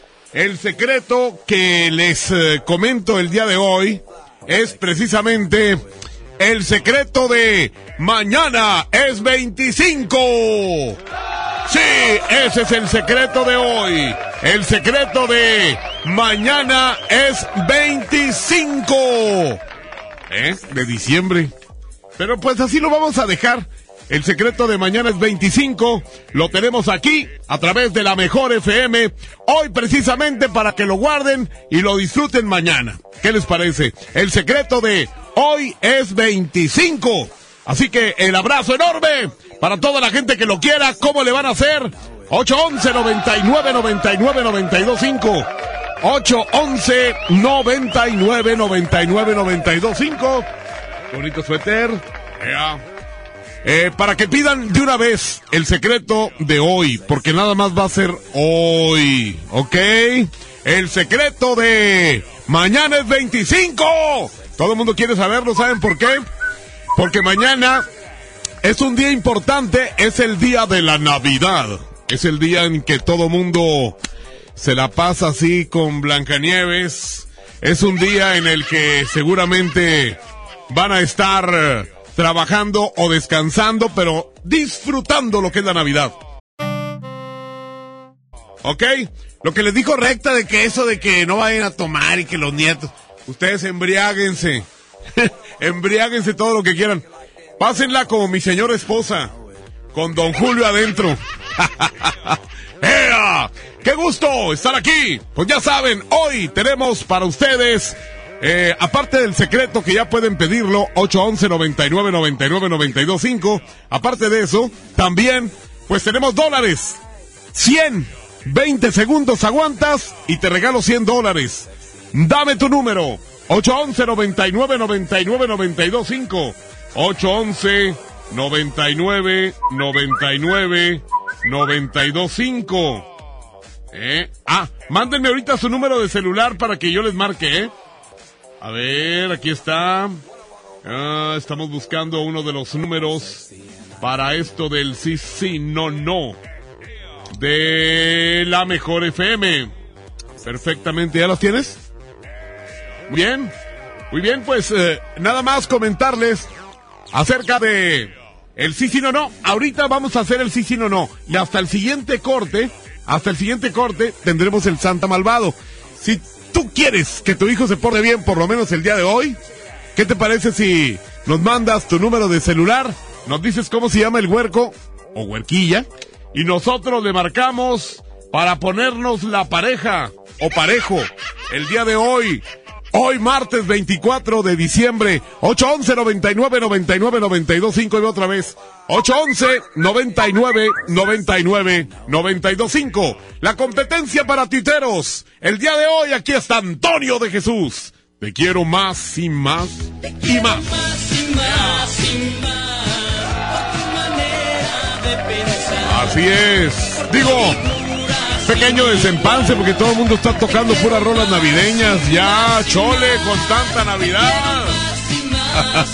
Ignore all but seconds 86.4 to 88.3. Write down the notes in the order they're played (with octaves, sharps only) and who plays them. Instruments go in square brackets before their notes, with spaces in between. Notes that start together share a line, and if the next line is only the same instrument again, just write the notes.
[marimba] C3 D#3 G3 [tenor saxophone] D4
[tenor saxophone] C4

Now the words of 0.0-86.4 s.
El secreto que les eh, comento el día de hoy es precisamente el secreto de mañana es 25. Sí, ese es el secreto de hoy. El secreto de mañana es 25. ¿Eh? De diciembre. Pero pues así lo vamos a dejar. El secreto de mañana es 25. Lo tenemos aquí a través de la mejor FM. Hoy precisamente para que lo guarden y lo disfruten mañana. ¿Qué les parece? El secreto de hoy es 25. Así que el abrazo enorme para toda la gente que lo quiera. ¿Cómo le van a hacer? 811 99 99 925 811 99 99 925 Bonito suéter. Eh, para que pidan de una vez el secreto de hoy, porque nada más va a ser hoy, ¿ok? El secreto de mañana es 25. Todo el mundo quiere saberlo, ¿saben por qué? Porque mañana es un día importante, es el día de la Navidad. Es el día en que todo mundo se la pasa así con Blancanieves. Es un día en el que seguramente van a estar trabajando o descansando, pero disfrutando lo que es la Navidad.